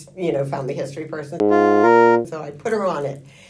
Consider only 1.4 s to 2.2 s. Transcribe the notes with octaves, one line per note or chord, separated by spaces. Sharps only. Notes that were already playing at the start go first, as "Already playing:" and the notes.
Already playing: G#2
F4
A#2 A#4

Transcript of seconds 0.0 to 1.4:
you know, family history person.